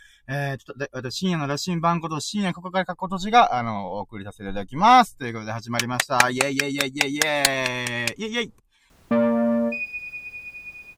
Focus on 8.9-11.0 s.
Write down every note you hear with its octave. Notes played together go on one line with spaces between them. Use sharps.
A#3 D5
D#7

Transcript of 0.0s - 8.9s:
えー、ちょっと、でっ、深夜の羅針盤こと、深夜ここからか今ことじが、あの、お送りさせていただきます。ということで、始まりました。イェイイェイイェイイェイイェイイェイイェイ